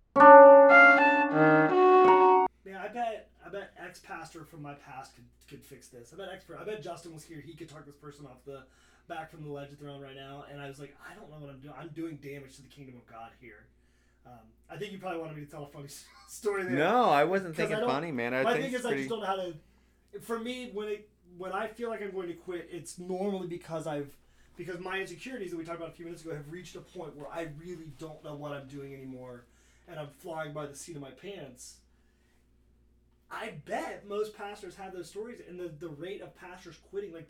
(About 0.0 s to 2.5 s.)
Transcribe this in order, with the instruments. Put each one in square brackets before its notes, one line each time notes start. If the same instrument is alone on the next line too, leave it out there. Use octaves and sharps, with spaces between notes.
[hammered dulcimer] C#4 D4
[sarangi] F5
A5
D#3
F#4
[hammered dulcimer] F#5 A#5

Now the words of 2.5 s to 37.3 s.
man i bet i bet ex-pastor from my past could, could fix this. I bet ex i bet justin was here he could talk this person off the back from the ledge of the throne right now. And i was like i don't know what i'm doing. I'm doing damage to the kingdom of god here. Um, i think you probably wanted me to tell a funny story there. No, I wasn't thinking don't- funny, man. I my think thing is, I just don't know how to. For me, when it when I feel like I'm going to quit, it's normally because I've because my insecurities that we talked about a few minutes ago have reached a point where I really don't know what I'm doing anymore, and I'm flying by the seat of my pants. I bet most pastors have those stories, and the, the rate of pastors quitting, like